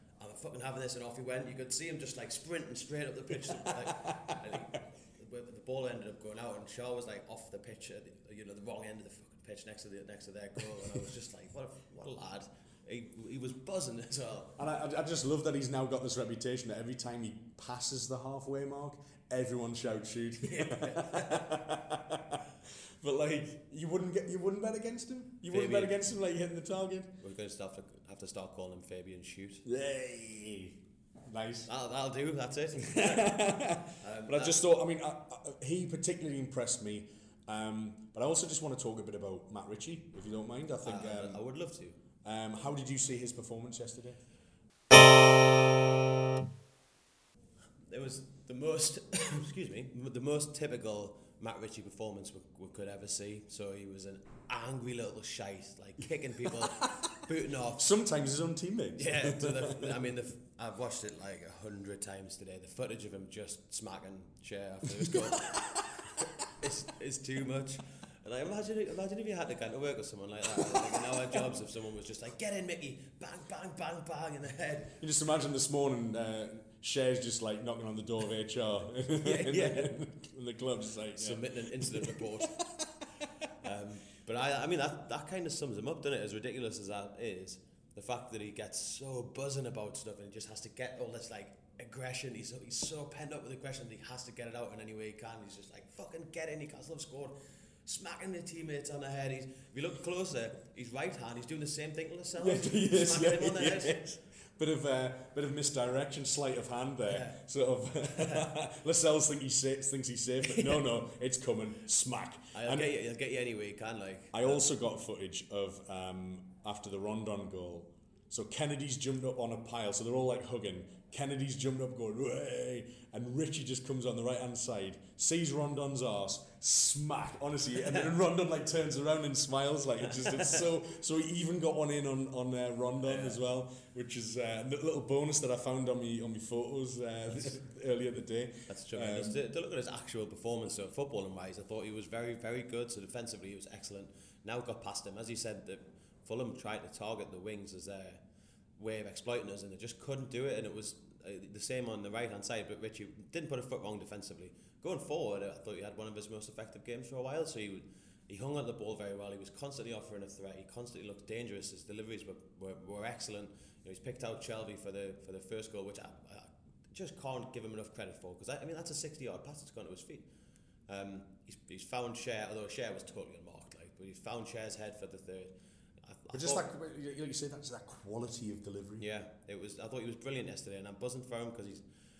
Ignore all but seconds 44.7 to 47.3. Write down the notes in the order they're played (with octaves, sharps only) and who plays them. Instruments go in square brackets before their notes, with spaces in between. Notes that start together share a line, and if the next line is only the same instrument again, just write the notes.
[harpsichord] C3 A4 D5 D#5 A#5 C6